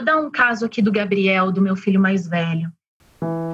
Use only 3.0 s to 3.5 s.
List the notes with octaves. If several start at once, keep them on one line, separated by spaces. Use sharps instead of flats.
E3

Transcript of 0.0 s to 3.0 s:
dar um caso aqui do Gabriel, do meu filho mais velho.